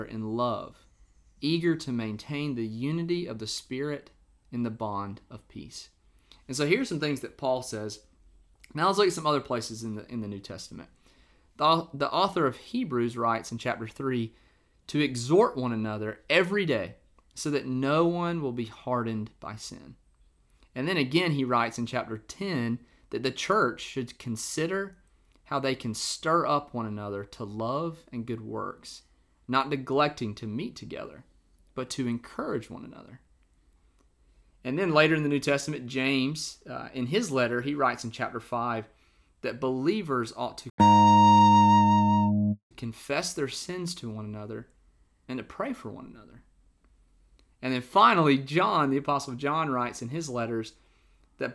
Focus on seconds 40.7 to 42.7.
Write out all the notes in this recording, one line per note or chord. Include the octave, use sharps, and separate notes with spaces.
G#2 A#5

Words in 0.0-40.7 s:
in love, eager to maintain the unity of the Spirit in the bond of peace. And so here's some things that Paul says. Now let's look at some other places in the in the New Testament. The, author of Hebrews writes in chapter 3 to exhort one another every day so that no one will be hardened by sin. And then again, he writes in chapter 10 that the church should consider how they can stir up one another to love and good works, not neglecting to meet together, but to encourage one another. And then later in the New Testament, James, uh, in his letter, he writes in chapter 5 that believers ought to